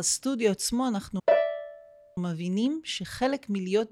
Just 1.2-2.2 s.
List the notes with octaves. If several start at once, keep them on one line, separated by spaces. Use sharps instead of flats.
D5 E5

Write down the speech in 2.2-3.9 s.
מבינים שחלק מלהיות